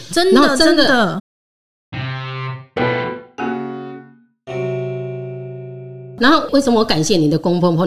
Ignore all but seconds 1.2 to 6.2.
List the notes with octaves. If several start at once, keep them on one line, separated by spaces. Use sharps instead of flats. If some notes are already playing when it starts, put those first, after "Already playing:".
C3
B2 F3 A3 B4 G5
C#3 A#3 F#4 G4 G#5
C3 F#3 C4